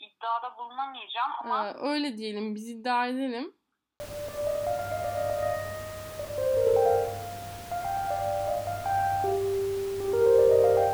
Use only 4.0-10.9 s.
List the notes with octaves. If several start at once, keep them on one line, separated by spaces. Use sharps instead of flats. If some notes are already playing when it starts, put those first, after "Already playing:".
Already playing: D5
D5
D#5
F5
F5
D#5
D5
D#5
D#5
D#5
D5
C5
A#4
A4
G5
F5
F5
G5
F5
D5
D#5
F5
G5
G5
G4
G4
A#4
C5
D5
D#5
F5
G5